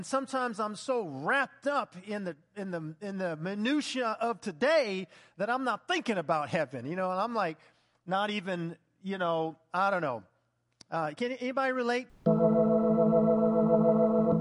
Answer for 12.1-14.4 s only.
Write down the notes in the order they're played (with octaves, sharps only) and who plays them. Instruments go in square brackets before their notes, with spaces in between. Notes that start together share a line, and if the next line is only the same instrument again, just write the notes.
[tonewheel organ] E3 A3